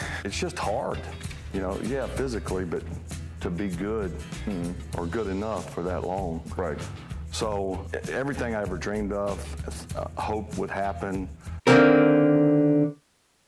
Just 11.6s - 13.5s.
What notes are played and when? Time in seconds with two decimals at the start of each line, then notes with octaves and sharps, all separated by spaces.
11.67 D3 D#3 A#3 C4 A#4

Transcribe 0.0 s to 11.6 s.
It's just hard. You know, yeah, physically, but to be good or good enough for that long. Right. So everything I ever dreamed of, uh, hope would happen,